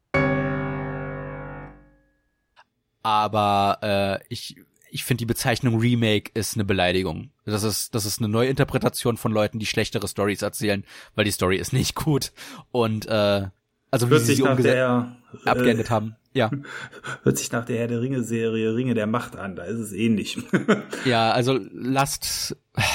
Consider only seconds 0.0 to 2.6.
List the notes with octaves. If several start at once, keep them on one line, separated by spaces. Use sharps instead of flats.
G1 C3 C#5 C#7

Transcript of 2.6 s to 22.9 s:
Aber äh, ich ich finde die Bezeichnung Remake ist eine Beleidigung. Das ist, das ist eine neue Interpretation von Leuten, die schlechtere Stories erzählen, weil die Story ist nicht gut. Und äh, also wie sie sie umgesetzt, der, äh, abgeendet haben. Ja. Hört sich nach der Herr der Ringe-Serie Ringe der Macht an, da ist es ähnlich. ja, also lasst